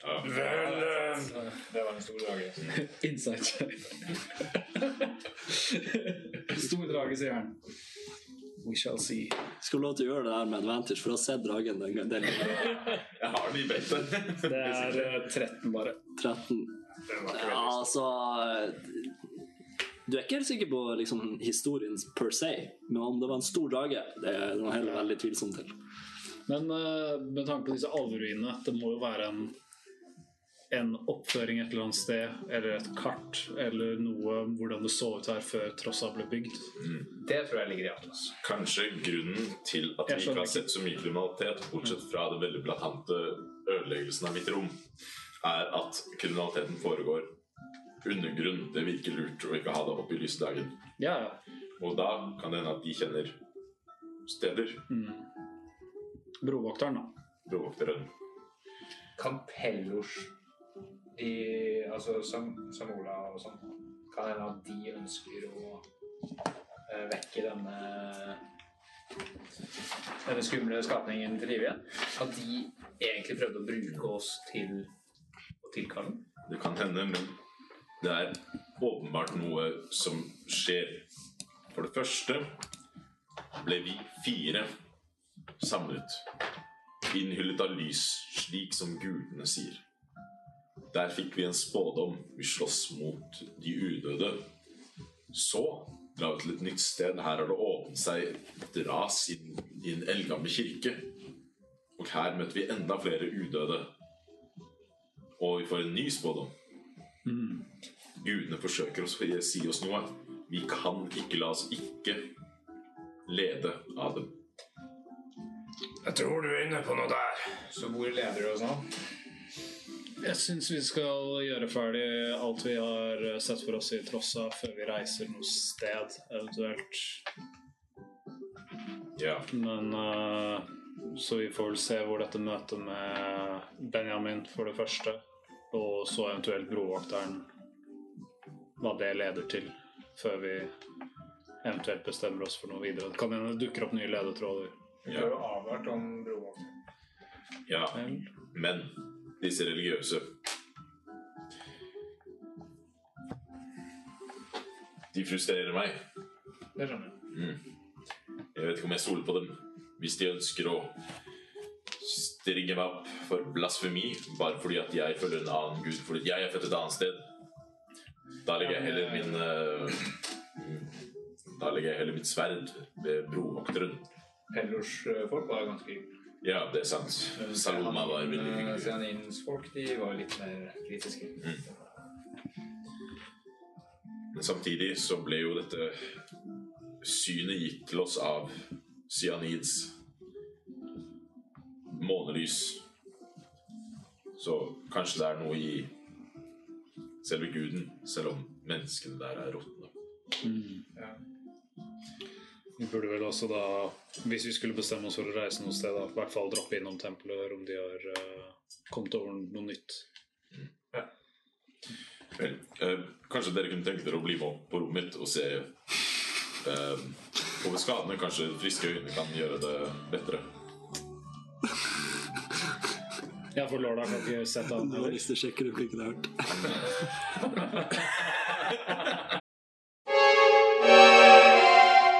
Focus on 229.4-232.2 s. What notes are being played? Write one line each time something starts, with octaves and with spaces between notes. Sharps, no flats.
G#4 A4 C#5
A#3 G4 C#5 D5 G5 E6
F#4 F5 G5 C6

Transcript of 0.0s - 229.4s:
Ja. Vel eh, Det var en stor drage. Insight Stor drage, sier han. We shall see. Skal lov til å gjøre det der med advantage, for å se sett dragen den gang. Gangen. Jeg har den i beltet. Det er eh, 13, bare. 13. Den var ikke Ja, altså Du er ikke helt sikker på liksom, historien per se, men om det var en stor drage, det er noe heller veldig tvilsomt til. Men eh, med tanke på disse alveruinene, det må jo være en, en oppføring et eller annet sted, eller et kart, eller noe hvordan det så ut her før Trossa ble bygd. Det tror jeg ligger i Atlas. Kanskje grunnen til at vi ikke har sett så mye kriminalitet, bortsett fra den veldig blatante ødeleggelsen av mitt rom, er at kriminaliteten foregår under grunn. Det virker lurt å ikke ha det oppe i lyse dagen. Ja, ja. Og da kan det hende at de kjenner steder. Brovokteren, da. Brovokteren. Kan Pellos de, altså som Ola og sånn, kan hende at de ønsker å uh, vekke denne denne skumle skapningen til live igjen. At de egentlig prøvde å bruke oss til å tilkalle den. Det kan hende, men det er åpenbart noe som skjer. For det første ble vi fire samlet. Innhyllet av lys, slik som gudene sier. Der fikk vi en spådom. Vi slåss mot de udøde. Så dra vi til et nytt sted. Her har det åpnet seg et ras i en eldgammel kirke. Og her møter vi enda flere udøde. Og vi får en ny spådom. Gudene forsøker å si oss noe. Vi kan ikke la oss ikke lede av dem. Jeg tror du er inne på noe der. Så hvor leder du oss nå? Jeg syns vi skal gjøre ferdig alt vi har sett for oss i Trossa, før vi reiser noe sted, eventuelt. Ja, Men uh, Så vi får vel se hvor dette møtet med Benjamin for det første, og så eventuelt brovokteren, hva det leder til, før vi eventuelt bestemmer oss for noe videre. Det kan hende det dukker opp nye ledetråder. Vi har jo avhørt om brovåkning. ja. Men disse religiøse De frustrerer meg. Det skjønner jeg. Jeg vet ikke om jeg stoler på dem. Hvis de ønsker å stringe meg opp for blasfemi bare fordi at jeg følger en annen gud, fordi jeg er født et annet sted, da legger jeg heller min uh, Da legger jeg heller mitt sverd ved brovokteren. Pellors folk var ganske. Ja, det er sant. Saloma var veldig hyggelig. Sianins folk de var litt mer kritiske. Men samtidig så ble jo dette synet gitt til oss av cyanids månelys. Så kanskje det er noe i selve guden, selv om menneskene der er råtne. Ja. Vi burde vel også da, hvis vi skulle bestemme oss for å reise noe sted, da, i hvert fall droppe innom tempelet og høre om de har uh, kommet over noe nytt. Vel, eh, kanskje dere kunne tenke dere å bli med opp på rommet mitt og se eh, over skadene. Kanskje friske øyne kan gjøre det bedre. Ja, for Lorda kan ikke sette han Det var heller. listesjekker jeg har hørt.